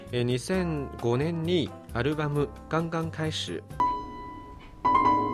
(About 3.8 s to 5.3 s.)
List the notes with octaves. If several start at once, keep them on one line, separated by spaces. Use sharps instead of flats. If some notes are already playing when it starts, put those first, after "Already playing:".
Already playing: B5
B5
C6
B5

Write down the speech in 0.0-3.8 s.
えー、2005年にアルバム「ガンガン開始」